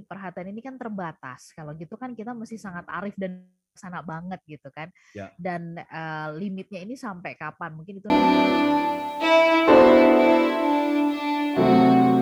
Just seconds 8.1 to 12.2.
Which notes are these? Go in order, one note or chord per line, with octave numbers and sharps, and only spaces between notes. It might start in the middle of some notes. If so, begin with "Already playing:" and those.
Already playing: A2 F#3 C4 D4 E4 B4
E4
B3 D4 E4 F#4 A4 C5
E4
D4
D4
C3 F#3 A3 C4 F#4